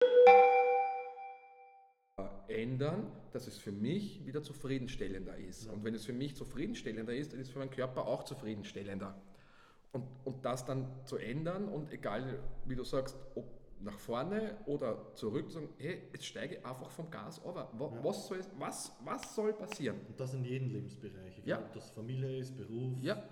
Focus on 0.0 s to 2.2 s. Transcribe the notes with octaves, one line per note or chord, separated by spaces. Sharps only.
B4
G5